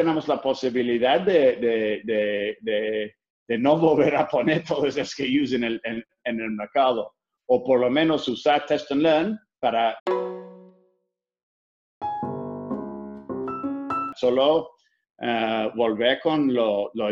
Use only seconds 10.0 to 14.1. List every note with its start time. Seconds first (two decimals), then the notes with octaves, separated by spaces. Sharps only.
10.07 F#3 B4
12.02 G#5
12.23 G1
12.71 C#2
13.29 C2
13.48 E6
13.63 C#4
13.90 E6